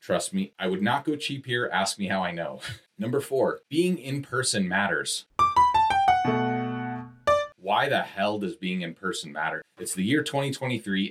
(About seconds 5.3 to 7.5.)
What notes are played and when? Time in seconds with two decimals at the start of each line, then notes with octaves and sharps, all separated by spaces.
5.39 D6
5.56 B5
5.74 A5
5.90 G5
6.08 F#5
6.25 B2 A3
7.27 D5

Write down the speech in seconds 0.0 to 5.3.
Trust me, I would not go cheap here. Ask me how I know. Number four, being in person matters.